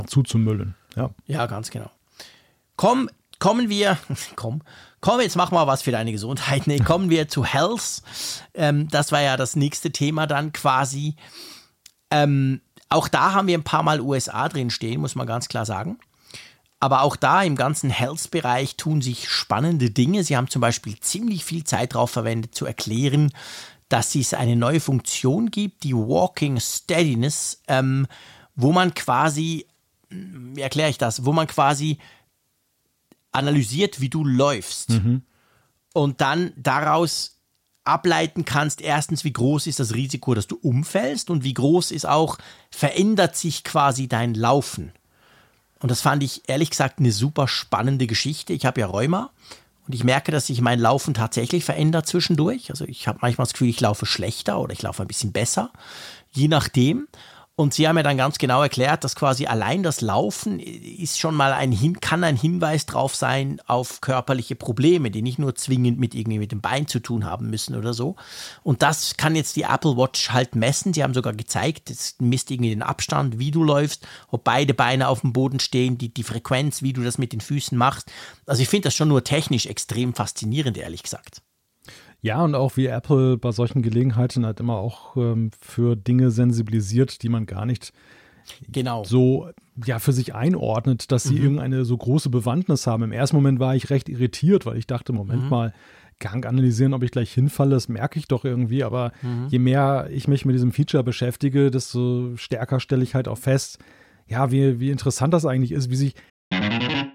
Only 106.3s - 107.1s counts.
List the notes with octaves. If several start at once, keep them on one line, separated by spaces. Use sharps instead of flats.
F#2
G#2
A#2
B2
D#3
C#3